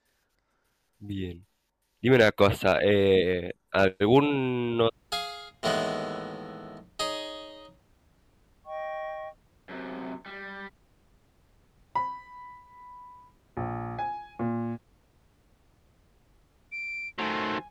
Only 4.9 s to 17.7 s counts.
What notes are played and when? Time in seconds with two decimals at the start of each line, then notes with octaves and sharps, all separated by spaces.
5.12 G#4 F5 G#5
5.63 D#2 A2 E3 G#3 B3
7.00 D#4 G#4 C#5
8.66 D#5 G5 C#6
9.69 F#2 C3
10.26 G3
11.95 B5
13.57 A#1
13.99 G#5
14.39 A#2
16.72 D7
17.19 D#3 F#3 A3 C5 G#5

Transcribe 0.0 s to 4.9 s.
Bien. Dime una cosa, eh, ¿alguno